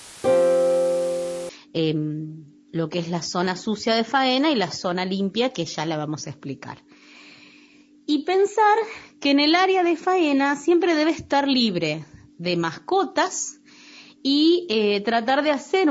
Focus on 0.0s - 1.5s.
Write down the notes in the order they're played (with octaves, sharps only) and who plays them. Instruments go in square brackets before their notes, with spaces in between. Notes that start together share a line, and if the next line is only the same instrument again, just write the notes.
[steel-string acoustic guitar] F3 C4 G4